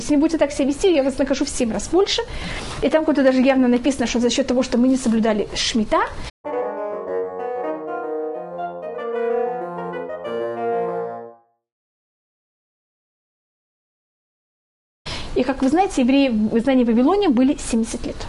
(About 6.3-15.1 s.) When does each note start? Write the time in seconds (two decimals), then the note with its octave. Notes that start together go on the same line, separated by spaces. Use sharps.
6.44 F#2 D4
6.52 B3
6.60 G#3 D4
6.75 G#3
6.91 F#2
7.07 F#2
7.23 F#2
7.38 B3
7.55 F#2
7.63 D#4
7.71 D#3
7.86 B3 F4
8.02 D#3
8.18 B3
8.33 F3 D#5
8.50 F2
8.58 F5
8.66 F2
8.81 A#3 D#5
8.93 B4
8.97 A#3 D5
9.13 A#3 B4
9.29 B3
9.45 F3
9.60 F3
9.76 F2 A#4
9.92 F2 B4
10.08 F2 D#5
10.24 A#2 D5
10.40 A#2
10.56 A#3
10.71 F3
10.87 A#2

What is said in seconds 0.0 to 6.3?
Если не будете так себя вести, я вас накажу в 7 раз больше. И там куда-то даже явно написано, что за счет того, что мы не соблюдали шмита,